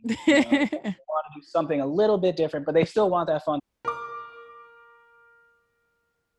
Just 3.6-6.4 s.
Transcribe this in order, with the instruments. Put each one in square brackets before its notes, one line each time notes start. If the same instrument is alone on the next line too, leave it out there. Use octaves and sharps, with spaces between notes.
[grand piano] A#4 D6